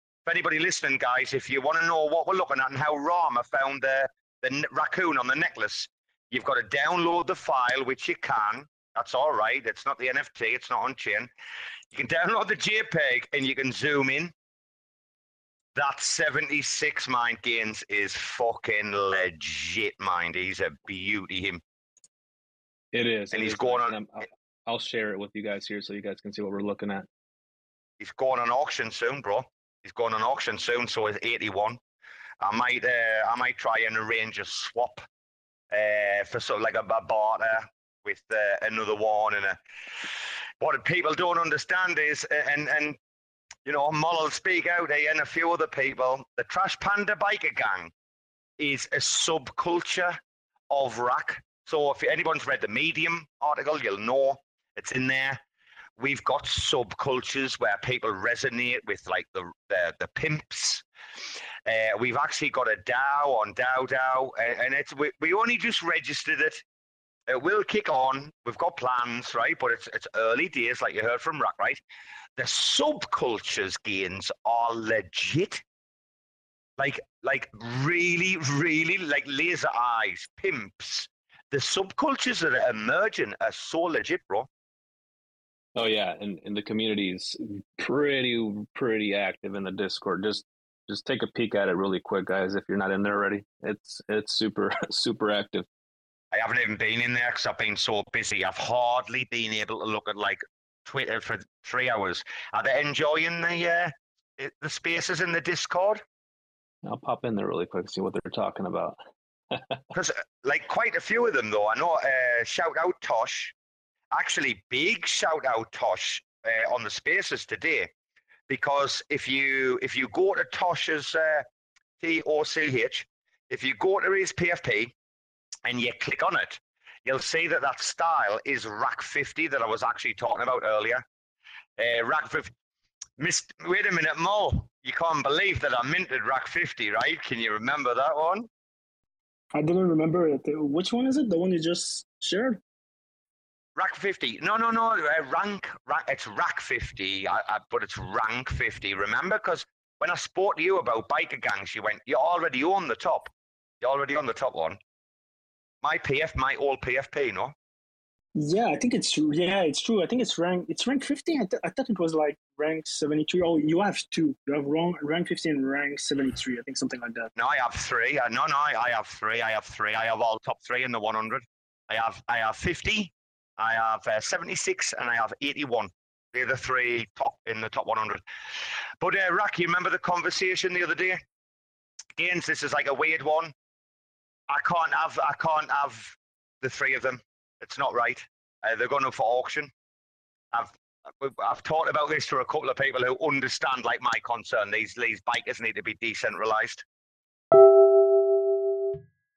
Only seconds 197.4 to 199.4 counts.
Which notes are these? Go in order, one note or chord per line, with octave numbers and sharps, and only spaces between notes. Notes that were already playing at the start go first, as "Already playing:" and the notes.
G4 E5